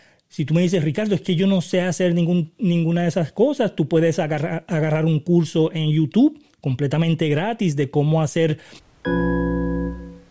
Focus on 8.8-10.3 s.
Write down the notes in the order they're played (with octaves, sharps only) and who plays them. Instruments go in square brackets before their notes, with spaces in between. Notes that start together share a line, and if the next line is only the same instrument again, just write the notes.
[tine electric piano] B1 F3 C#4 B4 G#6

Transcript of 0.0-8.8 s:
Si tú me dices, Ricardo, es que yo no sé hacer ninguna de esas cosas, tú puedes agarrar un curso en YouTube completamente gratis de cómo hacer